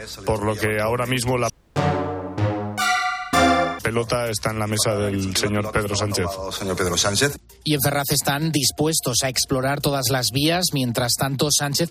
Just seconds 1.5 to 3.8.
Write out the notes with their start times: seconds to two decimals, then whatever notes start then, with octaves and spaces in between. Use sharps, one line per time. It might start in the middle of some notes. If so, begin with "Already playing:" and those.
1.76 F#2 D3
2.38 G#2
2.78 F#5 D6 F6 B6
3.33 E2 C4 F5 D6 A6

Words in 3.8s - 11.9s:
pelota está en la mesa del señor Pedro Sánchez. Y en Ferraz están dispuestos a explorar todas las vías. Mientras tanto, Sánchez